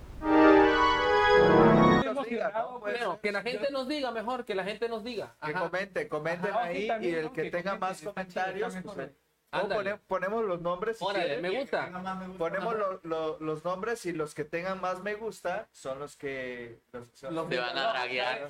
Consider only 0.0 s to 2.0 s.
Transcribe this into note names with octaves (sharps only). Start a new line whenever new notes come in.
D#4 G4 G#4 A#4 D5 A5
B5 C#6 F#6
G#4 B4 G#6
A#2 D#3 F#3 A3 E4
F2 B3 C#6 A#6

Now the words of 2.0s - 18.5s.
nos diga. Pues, Bueno, que la gente nos diga mejor, que la gente nos diga. que Ajá. comente, comenten Ajá, sí, ahí también, y el que Que tenga comenten, más comentarios, pues, o pone- ponemos los nombres si Órale, quieren. me gusta. Ponemos lo- lo- los nombres y los que tengan más me gusta son los que los, son Los Te van a draguear.